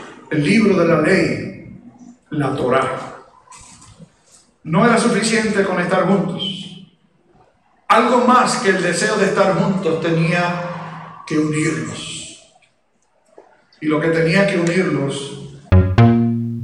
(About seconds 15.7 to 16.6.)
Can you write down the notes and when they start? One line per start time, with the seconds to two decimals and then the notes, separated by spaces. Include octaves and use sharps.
15.72 F#2
15.98 A#2